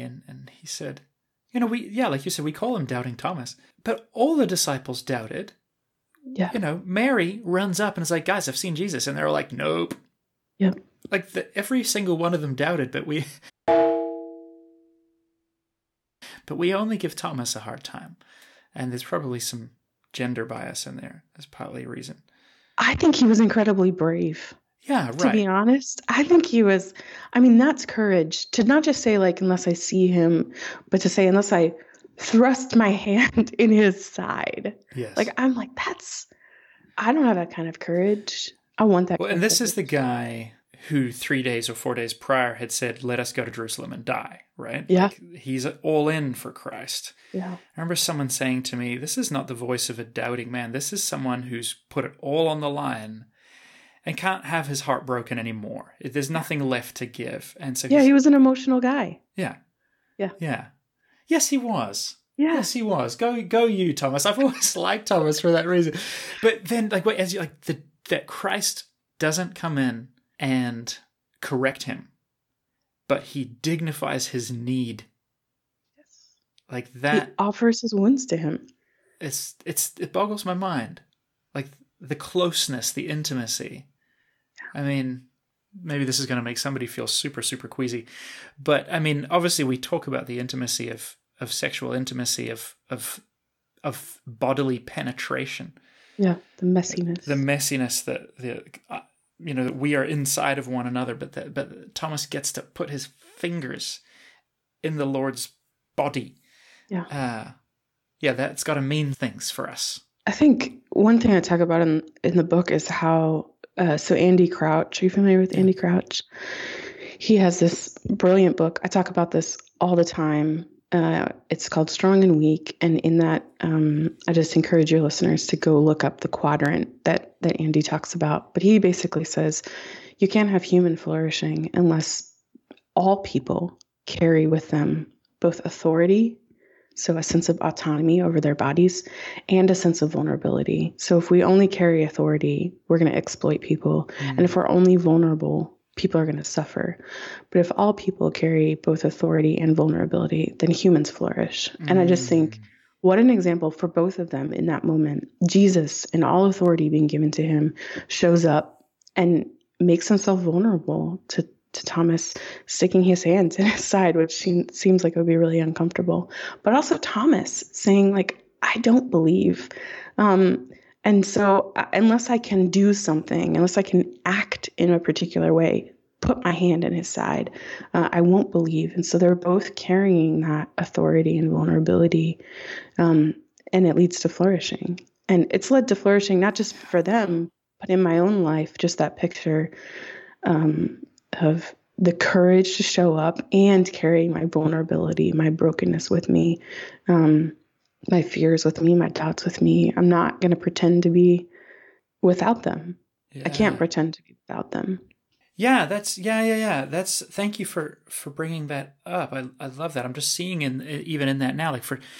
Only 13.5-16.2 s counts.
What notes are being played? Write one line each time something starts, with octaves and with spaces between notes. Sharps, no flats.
E4 A#4 E5 G#5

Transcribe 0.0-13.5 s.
and and he said, you know, we yeah, like you said, we call him doubting Thomas, but all the disciples doubted. Yeah. You know, Mary runs up and is like, guys, I've seen Jesus, and they're like, nope. Yep. Like the, every single one of them doubted, but we,